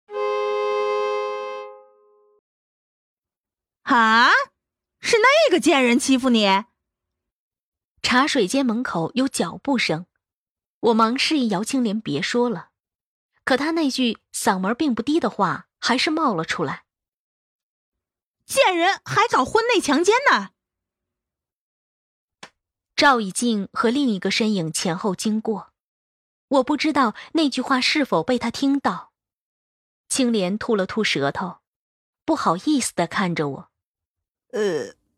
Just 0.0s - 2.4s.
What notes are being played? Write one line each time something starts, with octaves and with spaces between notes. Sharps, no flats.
G#4 C5